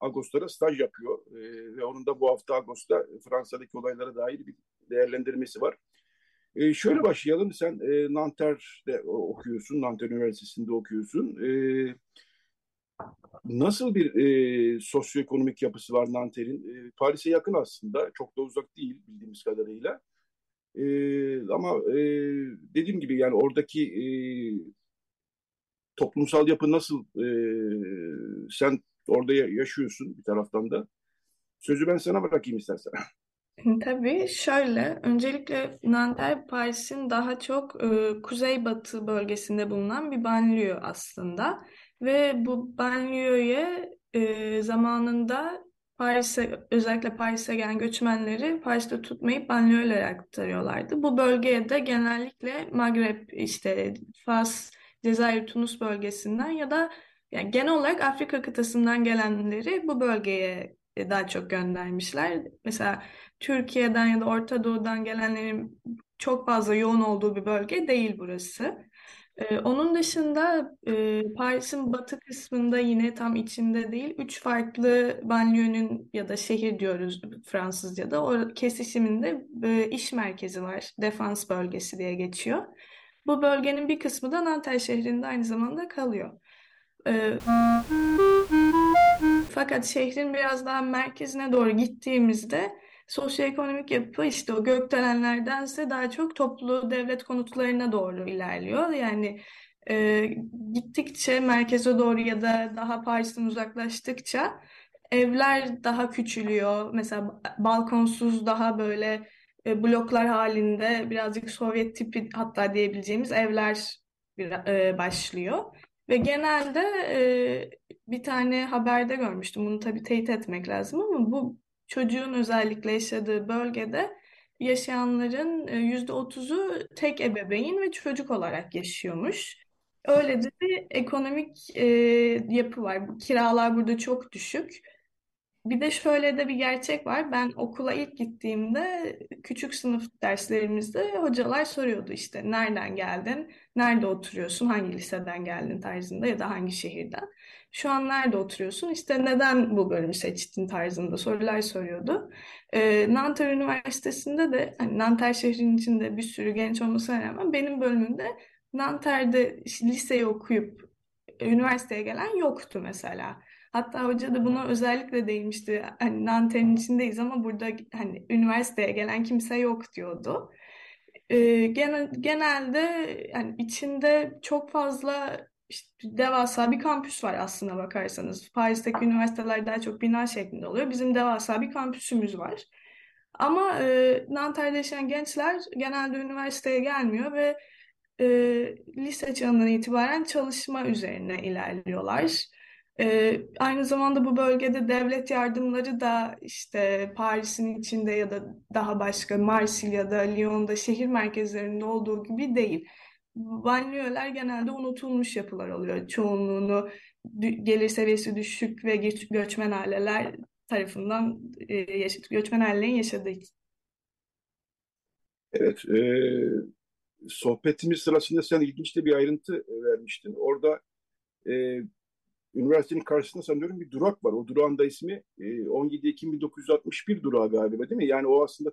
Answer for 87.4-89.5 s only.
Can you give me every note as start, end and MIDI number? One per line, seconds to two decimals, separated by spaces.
87.47 87.77 58
87.90 88.13 63
88.18 88.40 67
88.52 88.68 63
88.73 88.91 64
88.94 89.12 77
89.22 89.39 63